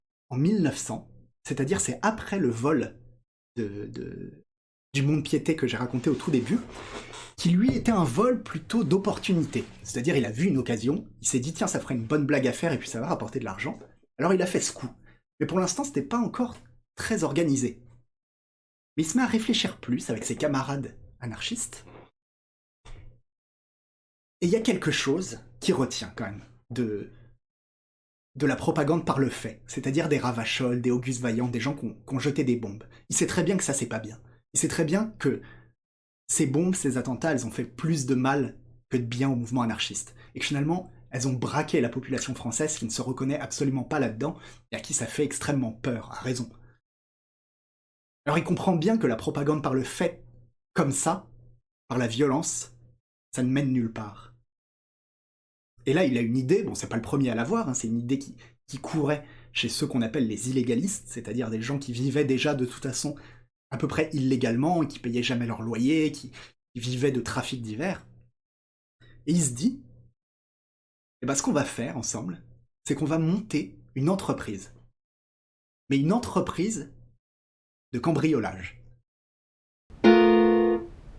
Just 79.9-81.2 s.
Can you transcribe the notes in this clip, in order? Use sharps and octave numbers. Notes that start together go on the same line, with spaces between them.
A3 B3 F4 A#4